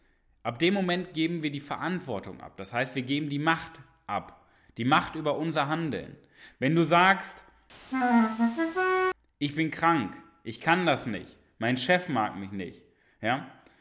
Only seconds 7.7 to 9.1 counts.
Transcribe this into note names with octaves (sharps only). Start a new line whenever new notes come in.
C4
B3
A#3
A3
A#3
E4
F#4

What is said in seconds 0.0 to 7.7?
ab dem Moment geben wir die Verantwortung ab. Das heißt, wir geben die Macht ab. Die Macht über unser Handeln. Wenn du sagst,